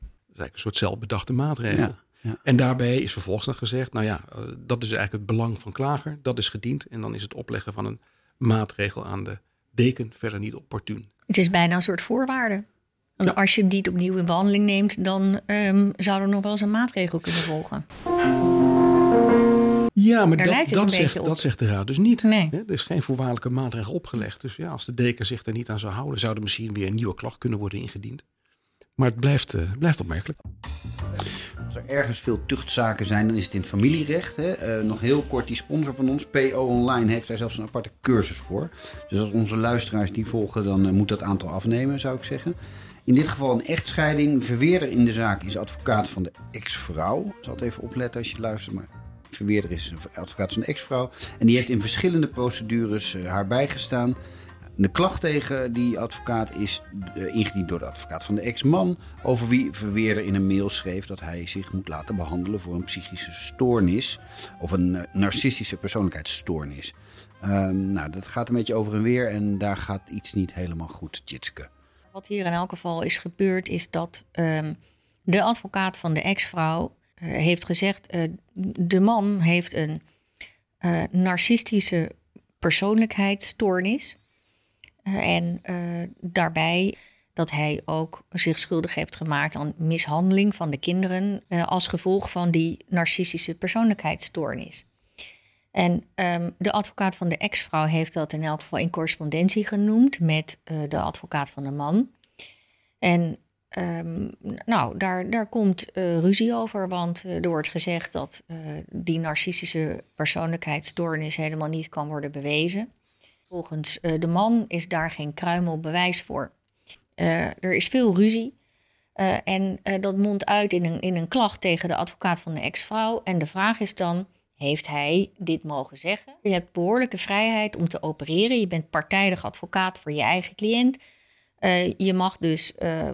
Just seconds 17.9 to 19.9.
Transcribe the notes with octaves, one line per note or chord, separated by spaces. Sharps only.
F4
C3
F3
C3
F4
F4
A#3
A#3